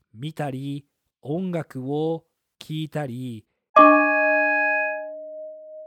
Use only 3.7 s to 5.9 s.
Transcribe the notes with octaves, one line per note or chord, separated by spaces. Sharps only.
D4 D#5 G#5 C#6 D6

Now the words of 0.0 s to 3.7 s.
見たり、音楽を聴いたり、